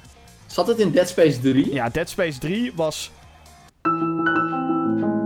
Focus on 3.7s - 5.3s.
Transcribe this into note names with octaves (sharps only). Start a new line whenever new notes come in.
E3 E6
E3
E3
F#6
E3 E6
C4
E3
A2
G#3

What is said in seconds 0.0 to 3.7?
Zat het in Dead Space 3? Ja, Dead Space 3 was...